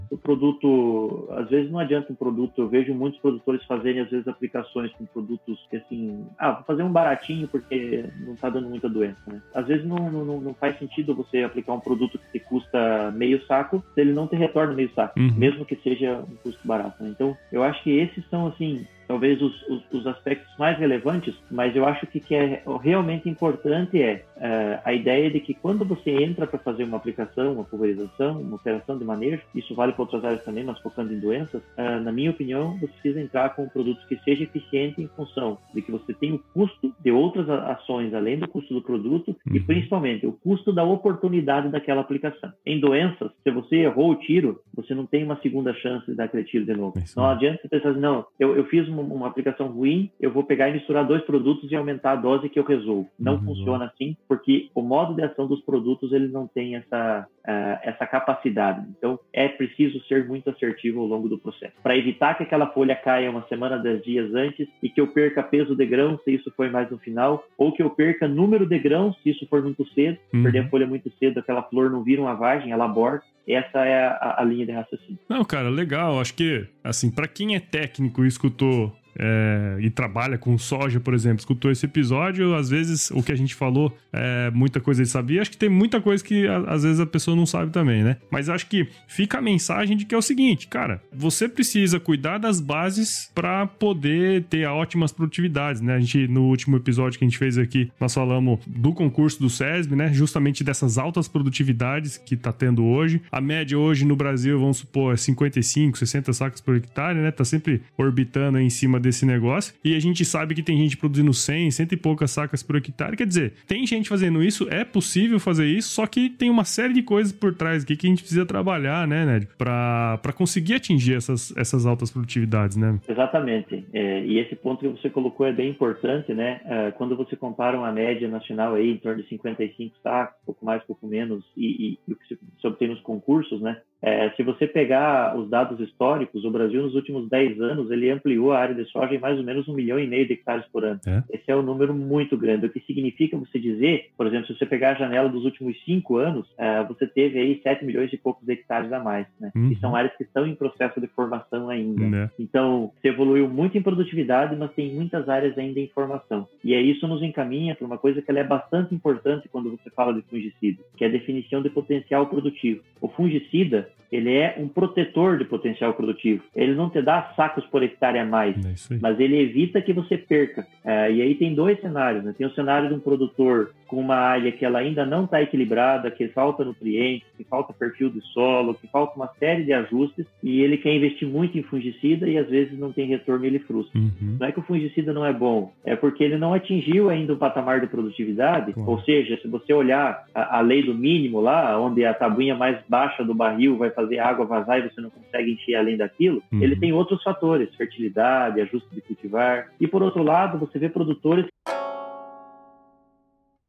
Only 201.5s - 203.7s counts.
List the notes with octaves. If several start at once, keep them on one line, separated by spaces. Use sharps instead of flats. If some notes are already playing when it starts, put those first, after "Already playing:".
C3 F#3 A3 C#4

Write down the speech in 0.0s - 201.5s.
O produto, às vezes não adianta um produto, eu vejo muitos produtores fazerem às vezes aplicações com produtos que assim, ah, vou fazer um baratinho porque não está dando muita doença, né? Às vezes não, não, não faz sentido você aplicar um produto que te custa meio saco se ele não retorno no meio saco, uhum. mesmo que seja um custo barato. Né? Então, eu acho que esses são, assim, talvez os, os, os, aspectos mais relevantes, mas eu acho que, que é realmente importante é uh, a ideia de que quando você entra para fazer uma aplicação, uma pulverização, uma operação de manejo, isso vale para outras áreas também, mas focando em doenças, uh, na minha opinião, você precisa entrar com um produto que seja eficiente em função de que você tem o custo de outras ações além do custo do produto uhum. e principalmente o custo da oportunidade daquela aplicação. Em doenças, se você errou o tiro, você não tem uma segunda chance de dar aquele tiro de novo. Não adianta você pensar assim, não, eu, eu fiz uma uma, aplicação ruim, eu vou pegar e misturar dois produtos e aumentar a dose que eu resolvo. Não uhum. funciona assim, porque o modo de ação dos produtos ele não tem essa, uh, essa capacidade. Então, é preciso ser muito assertivo ao longo do processo. Para evitar que aquela folha caia uma semana, dez dias antes e que eu perca peso de grão, se isso foi mais no final, ou que eu perca número de grãos, se isso for muito cedo, uhum. perder a folha muito cedo, aquela flor não vira uma vagem, ela aborta. Essa é a, a linha de raciocínio. Não, cara, legal. Acho que, assim, para quem é técnico e escutou é, e trabalha com soja, por exemplo, escutou esse episódio, às vezes o que a gente falou, é, muita coisa ele sabia, acho que tem muita coisa que às vezes a pessoa não sabe também, né? Mas acho que fica a mensagem de que é o seguinte, cara, você precisa cuidar das bases para poder ter ótimas produtividades, né? A gente, no último episódio que a gente fez aqui, nós falamos do concurso do SESB, né? Justamente dessas altas produtividades que tá tendo hoje. A média hoje no Brasil, vamos supor, é 55, 60 sacos por hectare, né? Tá sempre orbitando em cima desse negócio. E a gente sabe que tem gente produzindo 100, cento e poucas sacas por hectare. Quer dizer, tem gente fazendo isso, é possível fazer isso, só que tem uma série de coisas por trás aqui que a gente precisa trabalhar, né, Ned? Pra conseguir atingir essas, essas altas produtividades, né? Exatamente. É, e esse ponto que você colocou é bem importante, né? É, quando você compara uma média nacional aí em torno de 55 sacos, pouco mais, pouco menos, e, e, e o que se obtém nos concursos, né? É, se você pegar os dados históricos, o Brasil nos últimos 10 anos ele ampliou a área de soja em mais ou menos um milhão e meio de hectares por ano. É. Esse é um número muito grande. O que significa você dizer, por exemplo, se você pegar a janela dos últimos cinco anos, é, você teve aí 7 milhões e poucos hectares a mais, né? Uhum. E são áreas que estão em processo de formação ainda. Uhum. Então, você evoluiu muito em produtividade, mas tem muitas áreas ainda em formação. E é isso nos encaminha para uma coisa que é bastante importante quando você fala de fungicida, que é a definição de potencial produtivo. O fungicida, ele é um protetor de potencial produtivo. Ele não te dá sacos por hectare a mais, é mas ele evita que você perca. É, e aí tem dois cenários. Né? Tem o cenário de um produtor com uma área que ela ainda não está equilibrada, que falta nutrientes, que falta perfil do solo, que falta uma série de ajustes, e ele quer investir muito em fungicida e às vezes não tem retorno e ele frustra. Uhum. Não é que o fungicida não é bom, é porque ele não atingiu ainda o patamar de produtividade, ou seja, se você olhar a, a, lei do mínimo lá, onde a tabuinha mais baixa do barril vai fazer água vazar e você não consegue encher além daquilo, uhum. ele tem outros fatores, fertilidade, ajuste de cultivar, e por outro lado, você vê produtores